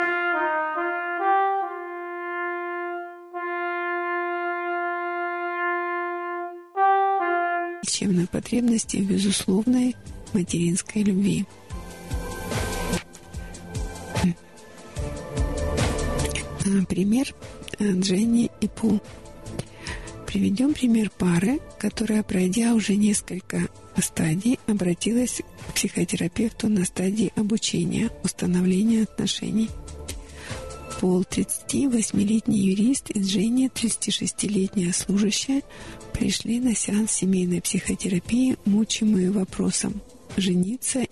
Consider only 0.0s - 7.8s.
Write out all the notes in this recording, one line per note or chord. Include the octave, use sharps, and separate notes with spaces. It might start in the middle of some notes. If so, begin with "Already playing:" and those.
Already playing: F4
D#4
F4
G4
F4
F4
G4
F4